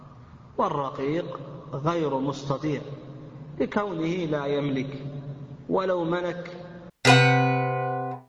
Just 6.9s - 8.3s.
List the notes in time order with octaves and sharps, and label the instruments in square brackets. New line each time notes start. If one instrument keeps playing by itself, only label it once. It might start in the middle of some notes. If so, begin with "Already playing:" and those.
[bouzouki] C3 B4 F#5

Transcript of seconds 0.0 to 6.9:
والرقيق غير مستطيع لكونه لا يملك ولو ملك